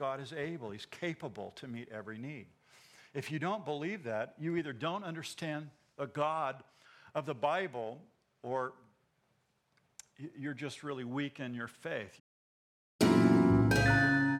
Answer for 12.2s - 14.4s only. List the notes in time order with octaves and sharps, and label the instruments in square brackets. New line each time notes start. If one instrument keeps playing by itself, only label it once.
[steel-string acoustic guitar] F#2 A#2 E3 [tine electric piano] B3 D4 E4
[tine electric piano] B1 A2
[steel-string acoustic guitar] C#3 G#5 [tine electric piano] G6
[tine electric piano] A#5 F#6 A6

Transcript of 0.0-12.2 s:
God is able, He's capable to meet every need. If you don't believe that, you either don't understand a God of the Bible, or you're just really weak in your faith.